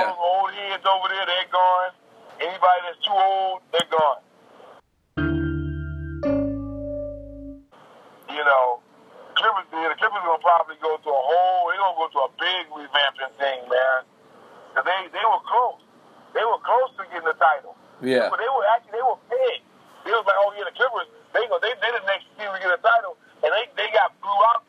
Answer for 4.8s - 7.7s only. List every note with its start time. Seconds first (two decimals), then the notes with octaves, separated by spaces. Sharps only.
5.17 D#2 D3 E4 F6 G6
6.23 G#1 C#4 D5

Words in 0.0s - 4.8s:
all those old heads over there, they're gone. Anybody that's too old, they're gone.